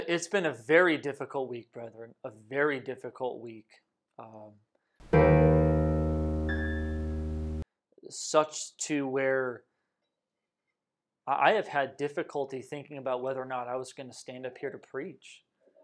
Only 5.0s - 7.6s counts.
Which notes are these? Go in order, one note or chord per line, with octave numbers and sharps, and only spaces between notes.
D#2 B4 G6 C7 D7
G#6 A6